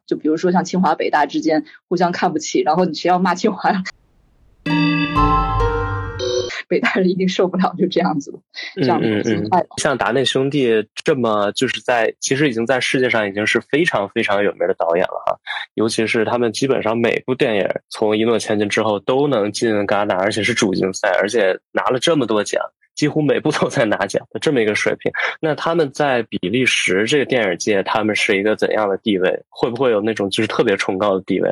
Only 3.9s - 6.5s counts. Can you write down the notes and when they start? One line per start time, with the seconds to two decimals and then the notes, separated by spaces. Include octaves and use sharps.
4.66 E3 D4 D5 A#5
5.15 F#1 G#2 G4 A4 C6
5.60 G2 A#4
6.20 F#4 B4 C5